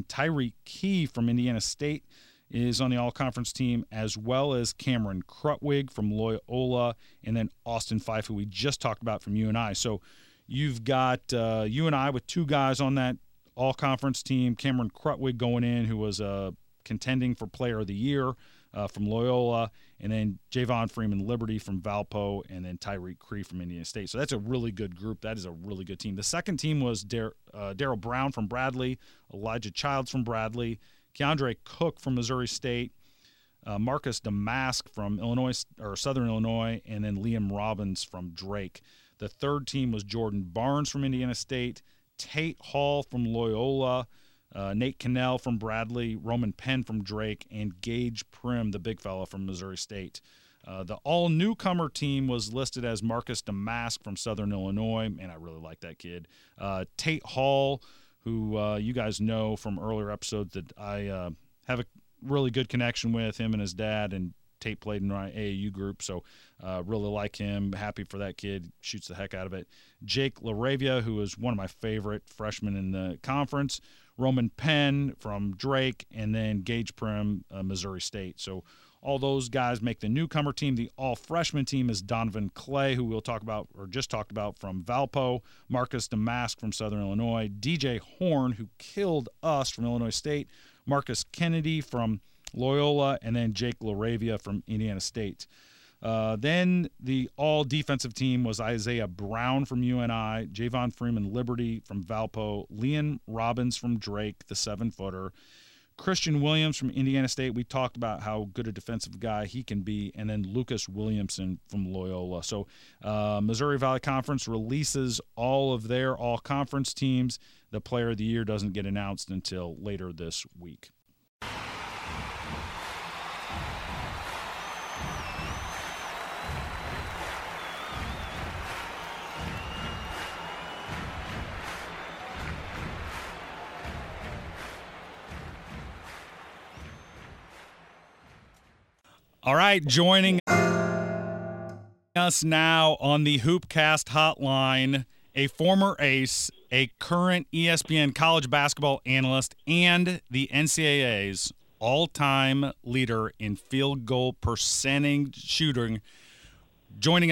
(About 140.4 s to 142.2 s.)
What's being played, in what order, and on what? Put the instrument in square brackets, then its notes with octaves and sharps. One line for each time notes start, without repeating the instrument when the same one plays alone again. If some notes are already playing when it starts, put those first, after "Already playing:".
[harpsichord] F2 A2 C3 F3 G#3 F4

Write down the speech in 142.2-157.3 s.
us now on the Hoopcast hotline, a former ace, a current ESPN college basketball analyst, and the NCAA's all-time leader in field goal percentage shooting. Joining